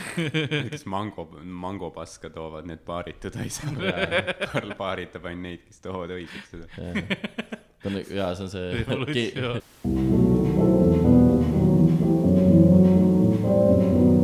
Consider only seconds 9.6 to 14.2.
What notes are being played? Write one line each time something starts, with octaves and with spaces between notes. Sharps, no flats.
C2
B2 F#3 A3
D#3
F#3 C4 E4 A4
E2
B2 G3 B3
D#2
D#3 F#3
E3
A3 C4 E4 G4
F#2
E3 A3 C4 E4
F#3
A3 D#4
A2
G3 C4
F#2
D#3 F#3 B3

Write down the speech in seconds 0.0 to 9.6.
kes mango, mangopaska toovad need baaritud asjad. Karl baaritab ainult neid, kes toovad õigeks seda. jaa, see on see Evolutsioon.